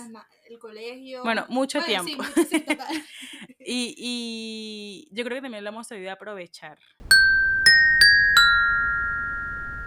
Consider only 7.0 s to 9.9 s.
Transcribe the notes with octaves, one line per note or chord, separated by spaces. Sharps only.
G6
A#6
G#6
F6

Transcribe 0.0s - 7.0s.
más, más, el colegio. Bueno, mucho tiempo. sí, total. Y, y yo creo que también lo hemos sabido aprovechar,